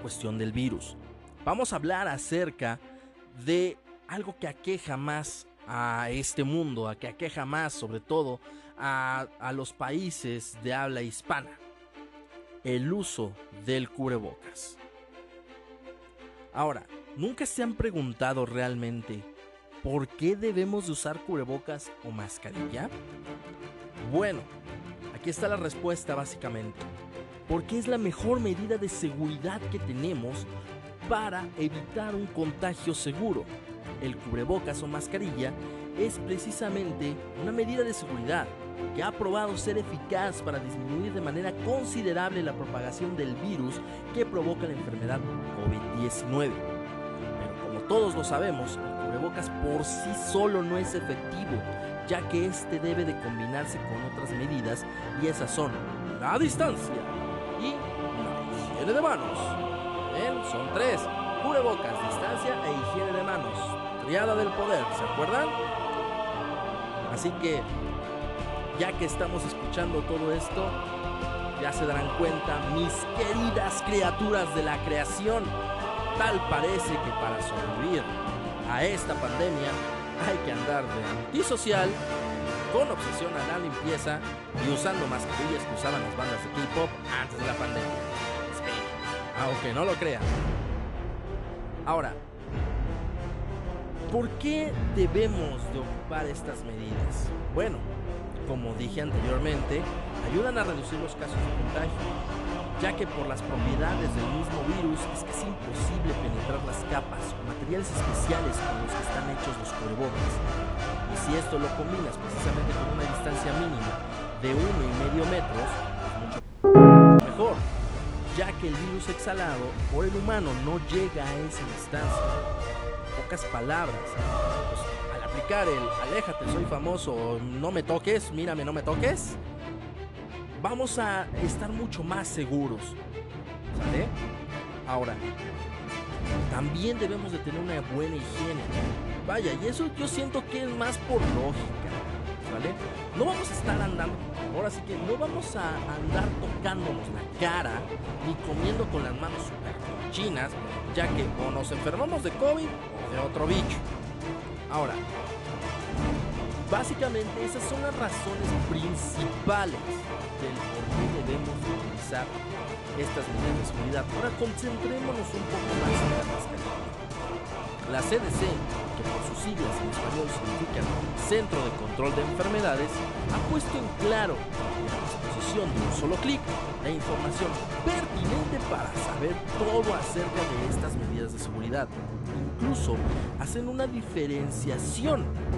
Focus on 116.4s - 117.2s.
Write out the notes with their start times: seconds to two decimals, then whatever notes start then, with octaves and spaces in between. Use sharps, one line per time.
116.64 G4
116.75 C#3 E3 G#3 G#4